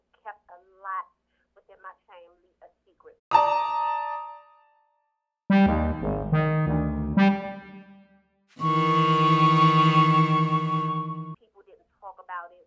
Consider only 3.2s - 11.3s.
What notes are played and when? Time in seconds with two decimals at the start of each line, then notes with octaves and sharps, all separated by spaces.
3.31 D5 A5 A#5 D#6
5.50 G3
5.66 D#2
6.01 G#1
6.32 D#3
6.67 D2
7.17 G3
8.61 D#3 E3 C#6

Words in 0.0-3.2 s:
kept a lot within my family a secret.